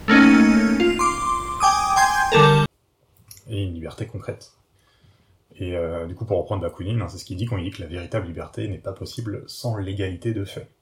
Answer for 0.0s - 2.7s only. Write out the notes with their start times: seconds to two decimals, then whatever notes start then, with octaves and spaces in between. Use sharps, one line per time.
0.08 A3 A#3 C#4 D#4
0.80 F4
0.99 C6 D6
1.60 G5 G#5 D6 D#6
1.96 G5 G#5 C6 G6 G#6
2.32 D3 G3 A4 A#4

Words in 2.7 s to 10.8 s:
et une liberté concrète. Et euh, du coup, pour reprendre Bakounine, hein, c'est ce qu'il dit quand il dit que la véritable liberté n'est pas possible sans l'égalité de fait.